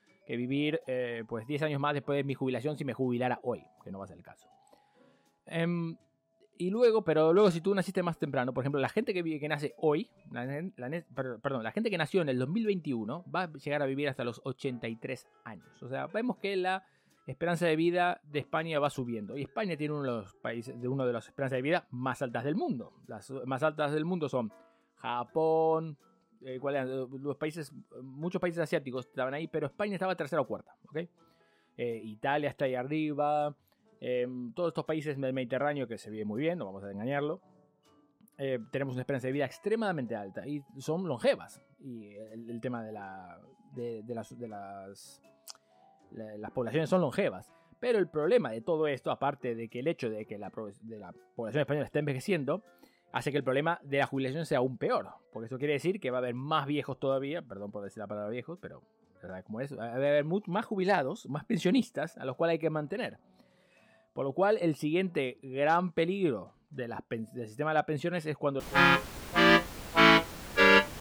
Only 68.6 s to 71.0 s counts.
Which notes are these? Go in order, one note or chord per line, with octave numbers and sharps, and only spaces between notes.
C#3 F3 C#4 F4
F3 A#3 E4 G4 D5
E3 A3 C#4 E4 A4
G3 D4 G4 A#4 C#5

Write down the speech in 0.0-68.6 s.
que vivir eh, pues 10 años más después de mi jubilación si me jubilara hoy, que no va a ser el caso. Em, y luego, pero luego si tú naciste más temprano, por ejemplo, la gente que, que nace hoy, perdón, la gente que nació en el 2021 va a llegar a vivir hasta los 83 años. O sea, vemos que la esperanza de vida de España va subiendo. Y España tiene uno de los países, de uno de las esperanzas de vida más altas del mundo. Las más altas del mundo son Japón, eh, los países, muchos países asiáticos estaban ahí, pero España estaba tercera o cuarta, eh, Italia está ahí arriba, em, todos estos países del Mediterráneo que se vive muy bien, no vamos a engañarlo. Eh, tenemos una esperanza de vida extremadamente alta y son longevas. Y el, tema de, la, de, las, de las poblaciones son longevas. Pero el problema de todo esto, aparte de que el hecho de que la, población española esté envejeciendo, hace que el problema de la jubilación sea aún peor. Porque eso quiere decir que va a haber más viejos todavía, perdón por decir la palabra viejos, pero cómo es? Va a haber más jubilados, más pensionistas a los cuales hay que mantener. Por lo cual, el siguiente gran peligro de del sistema de las pensiones es cuando